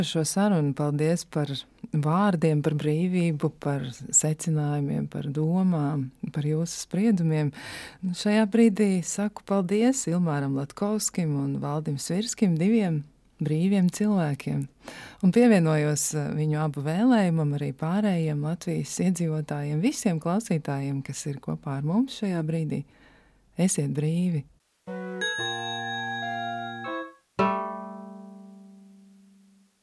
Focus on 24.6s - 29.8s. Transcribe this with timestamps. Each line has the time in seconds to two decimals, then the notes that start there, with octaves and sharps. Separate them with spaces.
24.87 F#3 B4
25.21 A4 G#6
25.38 A#2 A#3 F4 G5 A5
26.22 F5
26.84 E4 C5 C#6 E6
27.39 G3 A3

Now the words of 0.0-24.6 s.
šo sarunu, paldies par vārdiem, par brīvību, par secinājumiem, par domām, par jūsu spriedumiem. Šajā brīdī saku paldies Ilmāram Latkovskim un Valdim Svirskim, diviem brīviem cilvēkiem. Un pievienojos eh, viņu abu vēlējumam, arī pārējiem Latvijas iedzīvotājiem, visiem klausītājiem, kas ir kopā ar mums šajā brīdī. Esiet brīvi